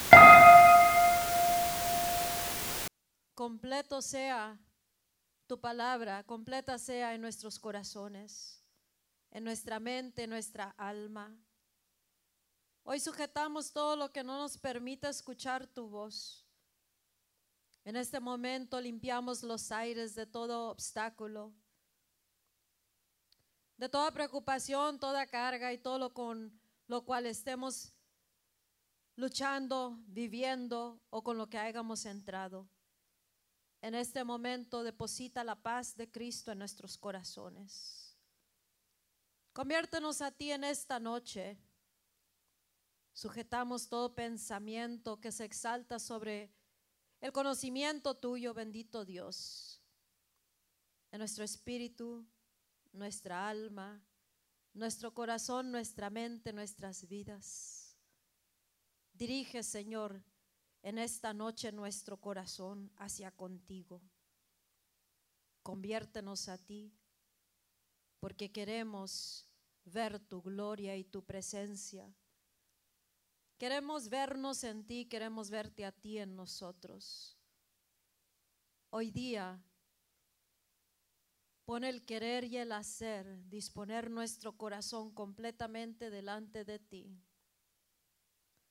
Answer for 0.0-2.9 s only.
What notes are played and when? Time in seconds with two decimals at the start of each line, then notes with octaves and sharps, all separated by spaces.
0.13 F5 D#6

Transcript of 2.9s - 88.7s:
completo sea tu palabra, completa sea en nuestros corazones, en nuestra mente, en nuestra alma. Hoy sujetamos todo lo que no nos permita escuchar tu voz. En este momento limpiamos los aires de todo obstáculo de toda preocupación, toda carga y todo lo con lo cual estemos luchando, viviendo o con lo que hayamos entrado. En este momento deposita la paz de Cristo en nuestros corazones. Conviértenos a ti en esta noche. Sujetamos todo pensamiento que se exalta sobre el conocimiento tuyo, bendito Dios. En nuestro espíritu, nuestra alma, nuestro corazón, nuestra mente, nuestras vidas. Dirige, Señor, en esta noche nuestro corazón hacia contigo. Conviértenos a ti, porque queremos ver tu gloria y tu presencia. Queremos vernos en ti, queremos verte a ti en nosotros. Hoy día Pone el querer y el hacer, disponer nuestro corazón completamente delante de ti.